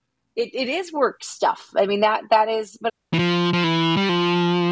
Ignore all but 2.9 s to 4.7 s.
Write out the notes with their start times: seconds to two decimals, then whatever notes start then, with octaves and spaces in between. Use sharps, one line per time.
3.13 E3
3.19 F3
3.53 F3
3.64 E3
3.97 G3
4.09 F3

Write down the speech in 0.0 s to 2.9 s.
It, it is work stuff. I mean that that is, but